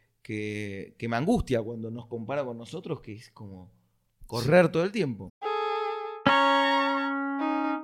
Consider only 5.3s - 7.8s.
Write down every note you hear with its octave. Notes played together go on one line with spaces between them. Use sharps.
G#4 A4
C#4 C#5 A#5 C#6
D#4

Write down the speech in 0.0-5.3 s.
que, que me angustia cuando nos compara con nosotros, que es como correr todo el tiempo.